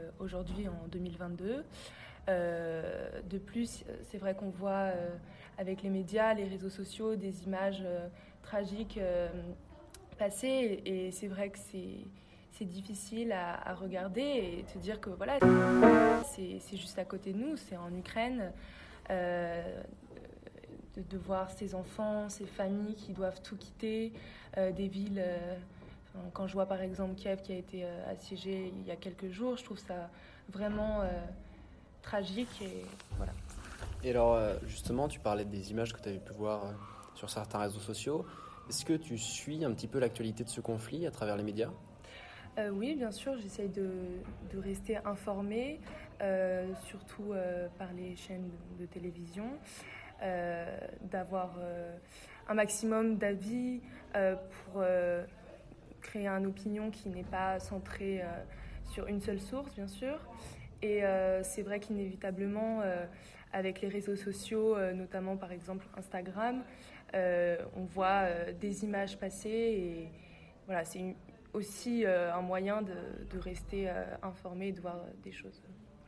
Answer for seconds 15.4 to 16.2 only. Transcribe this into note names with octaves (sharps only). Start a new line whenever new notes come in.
B2 F#3
A3 A#3 D#4